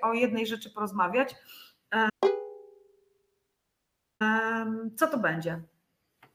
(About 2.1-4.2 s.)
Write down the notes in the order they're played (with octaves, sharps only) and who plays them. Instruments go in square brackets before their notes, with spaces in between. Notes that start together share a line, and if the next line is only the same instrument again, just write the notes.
[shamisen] G4 G#4 B4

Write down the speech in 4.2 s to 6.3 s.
Co to będzie?